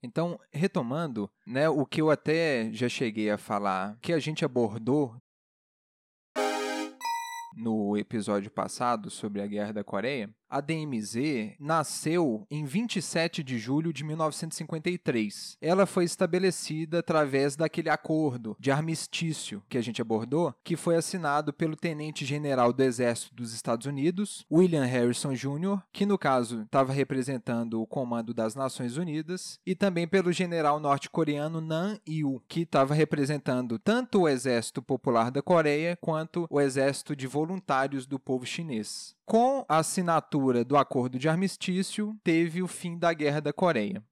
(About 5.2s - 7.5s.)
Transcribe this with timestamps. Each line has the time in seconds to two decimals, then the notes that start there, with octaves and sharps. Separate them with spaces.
6.36 C4 D#4 G#4 C5 G5
7.01 A#5 B5 B6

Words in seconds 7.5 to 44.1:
no episódio passado sobre a Guerra da Coreia, A DMZ nasceu em 27 de julho de 1953. Ela foi estabelecida através daquele acordo de armistício que a gente abordou, que foi assinado pelo tenente-general do Exército dos Estados Unidos, William Harrison Jr., que no caso estava representando o comando das Nações Unidas, e também pelo general norte-coreano Nan Il, que estava representando tanto o Exército Popular da Coreia quanto o Exército de Voluntários do Povo Chinês. Com a assinatura do acordo de armistício, teve o fim da Guerra da Coreia.